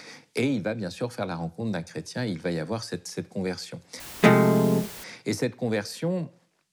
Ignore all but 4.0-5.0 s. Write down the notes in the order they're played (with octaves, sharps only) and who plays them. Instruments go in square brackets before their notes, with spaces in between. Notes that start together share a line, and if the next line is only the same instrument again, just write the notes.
[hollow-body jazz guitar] C3 F3 G#3 A3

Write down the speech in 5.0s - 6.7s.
Et cette conversion